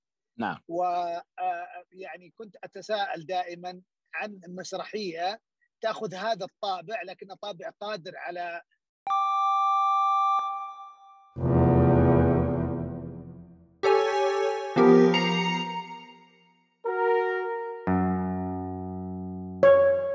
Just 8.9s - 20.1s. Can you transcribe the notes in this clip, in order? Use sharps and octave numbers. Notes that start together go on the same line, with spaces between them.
G5 D6
F1 E2
G4 A4 C#5 G#5
F3 B3 G4 A#4
A#5 C7 C#7 F7
F#4 A#4
F#2
C#5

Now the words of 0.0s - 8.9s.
نعم. و آه، يعني كنت أتساءل دائما عن مسرحية تأخذ هذا الطابع لكن طابع قادر على